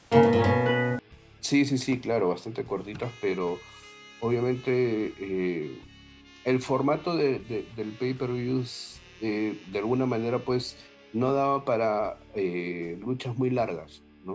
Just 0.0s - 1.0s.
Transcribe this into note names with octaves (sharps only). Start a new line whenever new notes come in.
C#3 A#3
B2
A#2
C#4
B2
B4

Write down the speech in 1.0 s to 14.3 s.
Sí, sí, sí, claro, bastante cortitas, pero obviamente eh, el formato de, del pay-per-view eh, de alguna manera pues no daba para eh, luchas muy largas, ¿no?